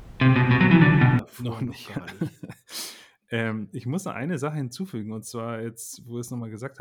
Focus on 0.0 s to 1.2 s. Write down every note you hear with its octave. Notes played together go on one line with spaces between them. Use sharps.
C3
B2
B2
F#3
E3
D3
B2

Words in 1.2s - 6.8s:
Noch nicht. Ja. ähm, ich muss noch eine Sache hinzufügen, und zwar jetzt, wo ich es nochmal gesagt